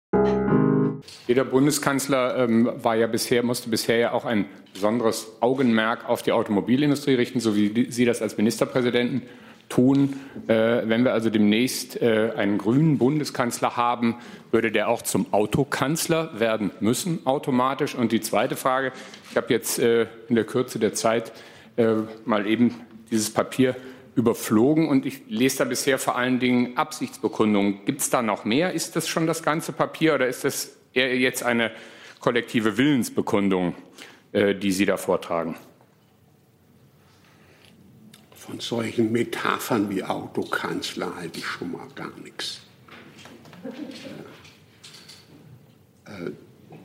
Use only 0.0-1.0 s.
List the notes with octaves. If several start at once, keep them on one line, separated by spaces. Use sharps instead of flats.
C2 G#4
C3 D#3 G#3